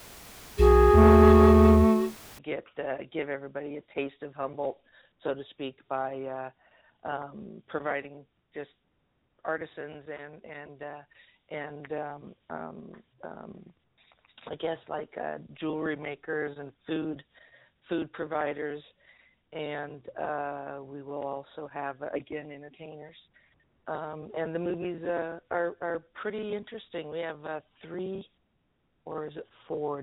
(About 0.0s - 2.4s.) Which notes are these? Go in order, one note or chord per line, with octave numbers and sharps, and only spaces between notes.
B1 F#4 G#4
D#2 A3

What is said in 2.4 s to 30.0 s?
get uh, give everybody a taste of Humboldt, so to speak, by uh, um, providing just artisans and and uh, and um, um, um, I guess like uh, jewelry makers and food food providers, and uh, we will also have again entertainers. Um, and the movies uh, are are pretty interesting. We have uh, three, or is it four